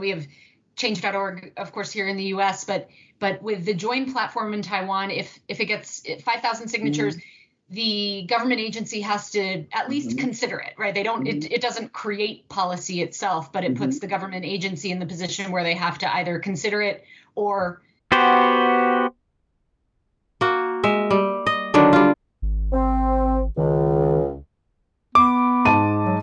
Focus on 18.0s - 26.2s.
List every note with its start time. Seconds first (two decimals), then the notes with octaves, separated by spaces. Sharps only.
18.12 B3 F#4 G4 C5
20.41 A#3 F#4
20.84 G#3 E5
21.11 G3
21.46 D#5
21.74 D3 D#3 F#3 D4
21.93 G3 F4
22.42 G#1
22.73 C4
23.58 C#2 D#3
25.15 B3 D6
25.65 G#2 A5 D#7
26.06 F#3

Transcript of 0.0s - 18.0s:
We have change.org, of course, here in the U.S., but but with the join platform in Taiwan, if if it gets 5,000 signatures. Mm-hmm the government agency has to at least mm-hmm. consider it, right? They don't, mm-hmm. it, it doesn't create policy itself, but it mm-hmm. puts the government agency in the position where they have to either consider it or